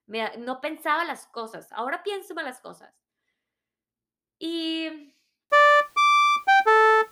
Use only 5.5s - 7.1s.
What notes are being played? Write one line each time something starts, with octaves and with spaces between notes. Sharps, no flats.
D5
D6
G5
A4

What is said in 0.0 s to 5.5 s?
no pensaba las cosas. Ahora pienso más las cosas. Y